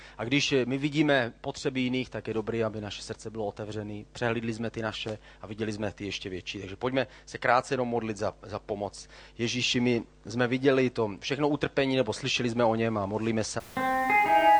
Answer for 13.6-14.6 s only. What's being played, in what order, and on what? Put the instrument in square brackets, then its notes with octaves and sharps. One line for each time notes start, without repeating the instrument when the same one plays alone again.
[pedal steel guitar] C4
G#4
[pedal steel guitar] D#4 E4 [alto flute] G#5
[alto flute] G#5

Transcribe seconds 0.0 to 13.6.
A když my vidíme potřeby jiných, tak je dobré, aby naše srdce bylo otevřené. Přehlídli jsme ty naše a viděli jsme ty ještě větší. Takže pojďme se krátce jenom modlit za, za pomoc. Ježíši, my jsme viděli to všechno utrpení, nebo slyšeli jsme o něm a modlíme se,